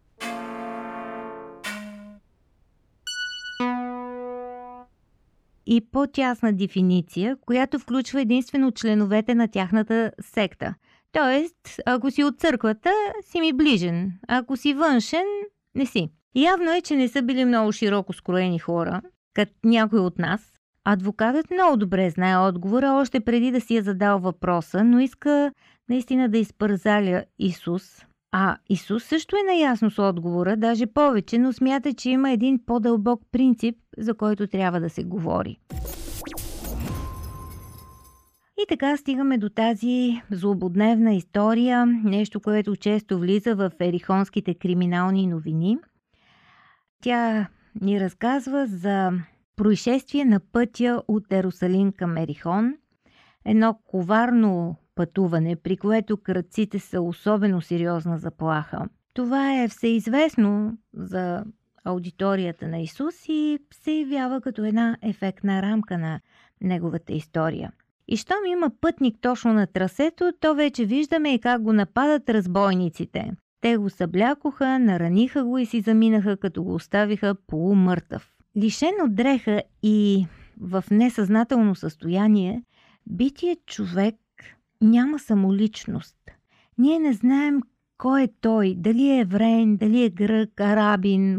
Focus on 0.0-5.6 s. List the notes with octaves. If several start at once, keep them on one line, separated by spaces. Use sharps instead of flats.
C#3 F3 A3 A#3
G#3
F#6
B3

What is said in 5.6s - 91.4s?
и по-тясна дефиниция, която включва единствено членовете на тяхната секта– Тоест, ако си от църквата, си ми ближен. Ако си външен, не си. Явно е, че не са били много широко скроени хора, като някой от нас. Адвокатът много добре знае отговора, още преди да си е задал въпроса, но иска наистина да изпързаля Исус. А Исус също е наясно с отговора, даже повече, но смята, че има един по-дълбок принцип, за който трябва да се говори. И така стигаме до тази злободневна история, нещо, което често влиза в ерихонските криминални новини. Тя ни разказва за происшествие на пътя от Ерусалим към Ерихон, едно коварно пътуване, при което кръците са особено сериозна заплаха. Това е всеизвестно за аудиторията на Исус и се явява като една ефектна рамка на неговата история. И щом има пътник точно на трасето, то вече виждаме и как го нападат разбойниците. Те го съблякоха, нараниха го и си заминаха, като го оставиха полумъртъв. Лишен от дреха и в несъзнателно състояние, битият човек няма самоличност. Ние не знаем кой е той, дали е евреин, дали е грък, арабин,